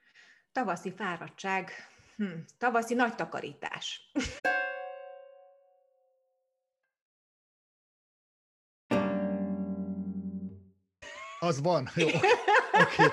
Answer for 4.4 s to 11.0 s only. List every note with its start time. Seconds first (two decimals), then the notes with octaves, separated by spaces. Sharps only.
4.45 C5 C#5 F#5
8.91 F#2 G3 A#3 D4